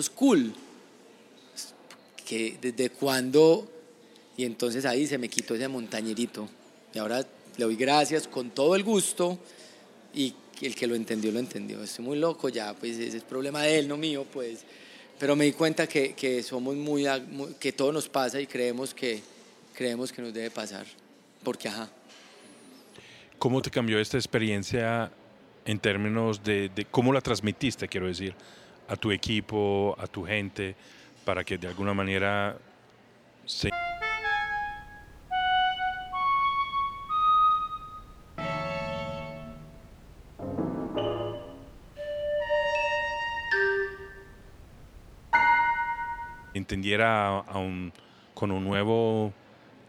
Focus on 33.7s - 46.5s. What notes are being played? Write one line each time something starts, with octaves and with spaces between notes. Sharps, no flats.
F5
A4
G#5
F#5
C#6
D#6
F1 D#2 A4 C#5 E5
G2 C#3 C4
C3 D#3 E3 F#3 A3 A#3
A1 F4 G#4 D5 F7 F#7
D5
A#5
E7
G4 G6 A6
A#5 F#6 C7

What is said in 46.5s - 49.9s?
entendiera a- un- con un nuevo